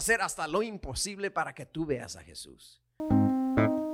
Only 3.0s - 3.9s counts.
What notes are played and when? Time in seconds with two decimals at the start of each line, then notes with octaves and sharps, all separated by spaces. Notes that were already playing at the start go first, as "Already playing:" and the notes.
Already playing: D#4
3.10 G#2 C4
3.57 A2 D#4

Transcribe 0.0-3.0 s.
hacer hasta lo imposible para que tú veas a Jesús.